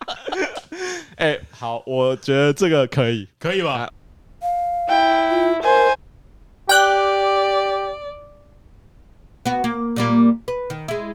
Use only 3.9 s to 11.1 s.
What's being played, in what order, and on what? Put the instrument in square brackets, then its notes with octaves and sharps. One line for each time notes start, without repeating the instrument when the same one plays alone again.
[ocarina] F5
[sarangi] E4 [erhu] G5
[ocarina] F4
[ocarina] A#4 [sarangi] C5 [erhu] G#5
[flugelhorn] G4 [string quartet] D5 [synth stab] G5 F#6
[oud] B3 F#4
A#3
A#2 G3 A#3
B4
D#3
G#3 E4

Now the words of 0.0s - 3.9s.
哎，好，我觉得这个可以，可以吧？